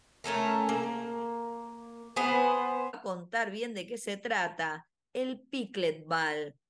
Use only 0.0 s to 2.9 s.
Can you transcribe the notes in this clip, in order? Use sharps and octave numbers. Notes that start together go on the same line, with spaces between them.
A3 C#4 A4 A#4
A#3
B3 B4 C5 G#5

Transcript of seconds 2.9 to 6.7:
a contar bien de qué se trata el Ball,